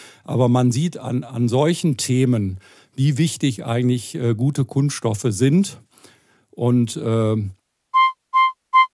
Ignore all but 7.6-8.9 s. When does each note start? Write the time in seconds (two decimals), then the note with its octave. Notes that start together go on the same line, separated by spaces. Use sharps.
7.94 C6
8.34 C6
8.74 C6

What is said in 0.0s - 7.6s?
Aber man sieht an, an solchen Themen, wie wichtig eigentlich äh, gute Kunststoffe sind. Und äh,